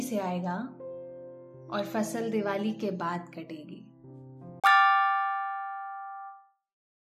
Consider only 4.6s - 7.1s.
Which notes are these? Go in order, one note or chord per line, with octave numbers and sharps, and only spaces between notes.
G5 D6 F6 A6